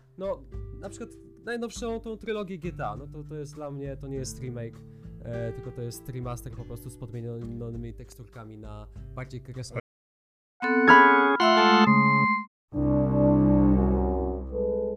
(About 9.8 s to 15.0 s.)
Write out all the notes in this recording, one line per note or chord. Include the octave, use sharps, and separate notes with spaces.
B3 C4 A4 F#5
C#4 G#4 B5 F6 G#6
A3 F4 E5 F#5 C6 E6
G#3 A3 A4 D#6
C#3 C6
C2 D4
F#2
G#3 A4 B4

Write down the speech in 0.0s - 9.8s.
no na przykład najnowszą tą trylogię GTA, no to to jest dla mnie, to nie jest remake, e, tylko to jest remaster po prostu z podmienionymi teksturkami na bardziej kreskowe.